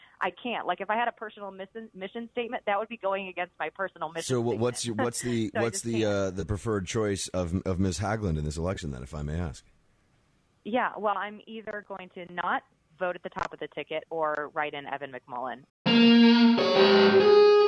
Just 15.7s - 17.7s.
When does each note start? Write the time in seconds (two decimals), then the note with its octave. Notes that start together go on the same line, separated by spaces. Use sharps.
15.87 A#3
16.59 F#3 C#5
16.76 G#2 G4
17.20 G#4